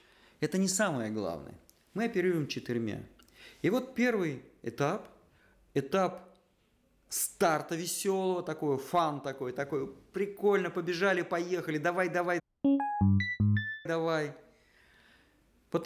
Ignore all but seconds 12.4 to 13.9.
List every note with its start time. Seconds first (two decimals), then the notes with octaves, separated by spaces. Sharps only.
12.64 C#4
12.80 G#5
13.01 G2
13.20 B6
13.40 G#2
13.57 A6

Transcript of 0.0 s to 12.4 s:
Это не самое главное. Мы оперируем четырьмя. И вот первый этап, этап старта веселого, такой фан такой, такой прикольно, побежали, поехали, давай, давай,